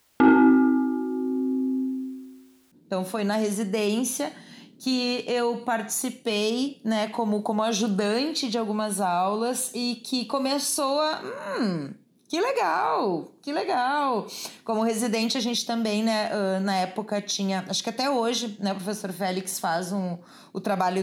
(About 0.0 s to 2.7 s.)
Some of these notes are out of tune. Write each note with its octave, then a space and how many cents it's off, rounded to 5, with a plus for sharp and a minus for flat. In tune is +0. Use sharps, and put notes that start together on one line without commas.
C4 +0 F#4 +0